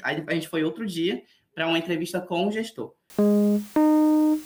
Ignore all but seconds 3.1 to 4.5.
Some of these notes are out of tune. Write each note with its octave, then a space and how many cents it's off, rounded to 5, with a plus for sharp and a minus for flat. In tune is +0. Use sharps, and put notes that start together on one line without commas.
G#3 -10
D#4 -25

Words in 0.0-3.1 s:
Aí a gente foi outro dia para uma entrevista com o gestor,